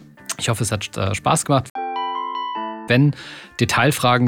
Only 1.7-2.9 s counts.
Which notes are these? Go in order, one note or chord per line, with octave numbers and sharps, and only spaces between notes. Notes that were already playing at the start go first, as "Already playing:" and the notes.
C4 F4 A4 G5
B5
C6
B5
A3 E4 A4 A5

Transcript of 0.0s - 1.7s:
Ich hoffe, es hat äh, Spaß gemacht.